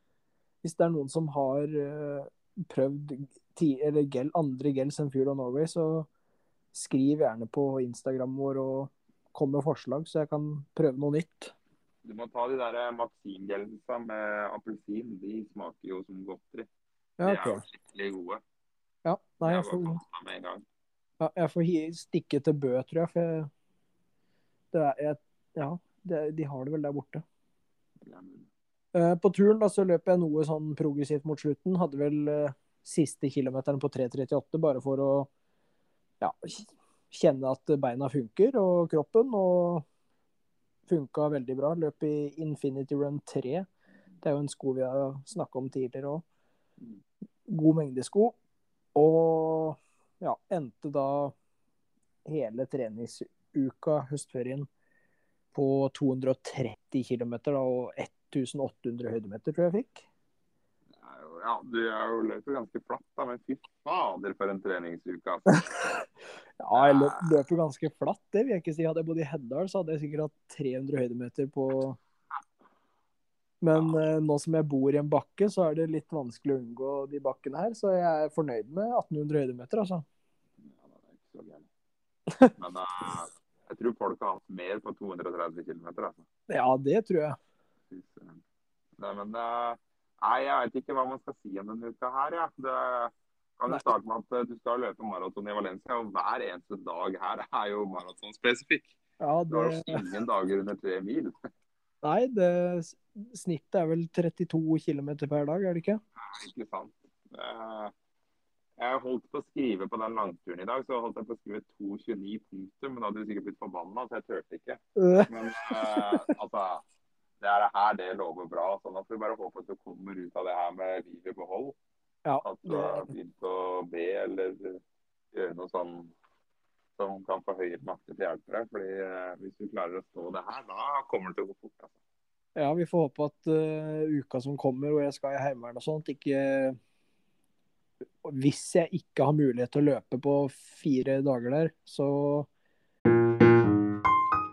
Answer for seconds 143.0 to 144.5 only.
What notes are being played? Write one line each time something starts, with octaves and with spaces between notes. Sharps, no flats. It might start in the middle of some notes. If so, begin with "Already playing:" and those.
A#2
A#2
G#2
C6
D#6